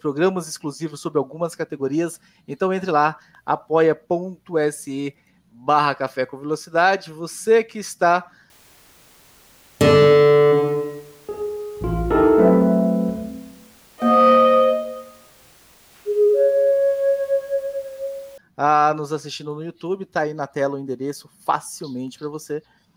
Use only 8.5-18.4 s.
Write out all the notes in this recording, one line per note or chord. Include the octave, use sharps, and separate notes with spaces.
D3
G#4
A1 F4
D#4 E4 G4 A4 A#4
F#3 A3 C4 B4 E5
A#3 C5 D#5
G#4
C#5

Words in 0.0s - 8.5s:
programas exclusivos sobre algumas categorias, então entre lá, apoia.se barra café com velocidade, você que está